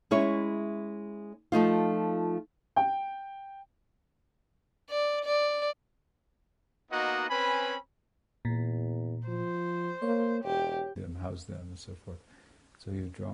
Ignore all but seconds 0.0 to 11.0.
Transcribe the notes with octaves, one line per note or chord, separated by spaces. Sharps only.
G#3 C#4 E4 C#5
F3 A3 D#4 F4
G5
D5
D5
A#3 B3 D#4 F#4 D#5 F#5
C4 C#4 B4 G#5 B5
E2 A#2
F3 C5
A#3 C#5
E1 G4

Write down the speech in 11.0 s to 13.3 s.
them, house them, and so forth. So you draw